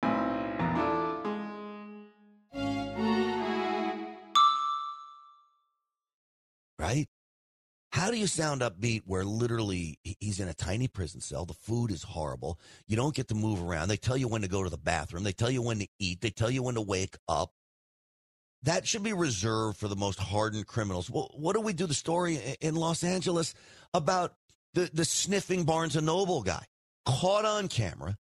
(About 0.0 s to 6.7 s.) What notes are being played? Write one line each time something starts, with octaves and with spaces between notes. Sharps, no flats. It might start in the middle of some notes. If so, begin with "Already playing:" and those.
B1 A2 C4 G#5 B5
A#1 E2 B3 A#5
D4 E4 F4 A4 D5
G#3
G#1 C#4 F5
A3 A#3 F#4 A4 A#5
G#3 A3 E4 F#4 G#4
D6 E6